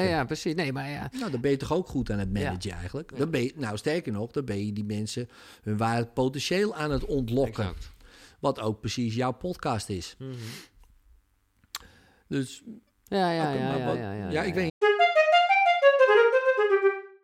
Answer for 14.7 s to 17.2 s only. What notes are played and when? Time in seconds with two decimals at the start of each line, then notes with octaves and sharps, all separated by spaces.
14.82 G#4
14.99 F5
15.15 D#5
15.32 F5
15.49 G5
15.66 F5
15.82 C#5
15.99 C5
16.08 G#4
16.16 A#4
16.32 C5
16.45 C5
16.57 G#4
16.70 G4
16.82 G4